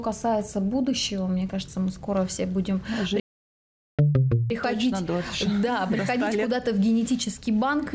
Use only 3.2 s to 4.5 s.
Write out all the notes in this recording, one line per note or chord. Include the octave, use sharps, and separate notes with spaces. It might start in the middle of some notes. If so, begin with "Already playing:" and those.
D3
C3
A#2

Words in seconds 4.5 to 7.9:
приходить, да, приходить куда-то в генетический банк